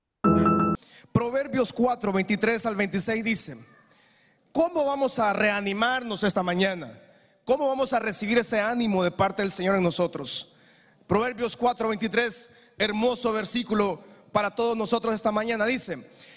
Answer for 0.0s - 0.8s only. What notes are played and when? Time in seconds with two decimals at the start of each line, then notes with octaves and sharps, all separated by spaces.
0.24 F2 E3 G#3 E6
0.46 E6
0.59 E6